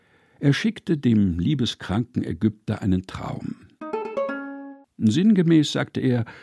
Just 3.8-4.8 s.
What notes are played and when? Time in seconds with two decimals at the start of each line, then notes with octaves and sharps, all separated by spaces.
3.81 D#4
3.93 A4
4.05 A4
4.17 C#5
4.29 C#4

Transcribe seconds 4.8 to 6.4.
Sinngemäß sagte er,